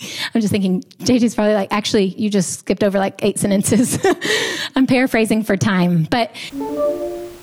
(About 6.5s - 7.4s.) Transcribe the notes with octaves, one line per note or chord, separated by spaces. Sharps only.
C#4
A4
D4
D5
F4